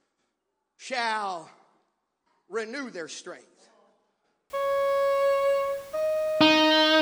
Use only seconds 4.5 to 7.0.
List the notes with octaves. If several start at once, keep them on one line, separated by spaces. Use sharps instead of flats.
C#5
D#5
D#4